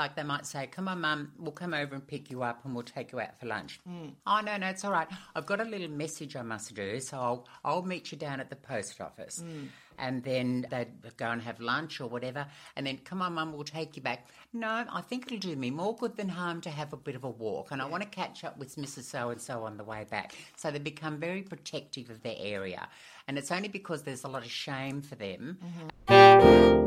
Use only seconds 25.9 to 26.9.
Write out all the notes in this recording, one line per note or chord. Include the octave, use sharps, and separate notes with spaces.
A#2 G3 G4
D2 C3 F3 A#4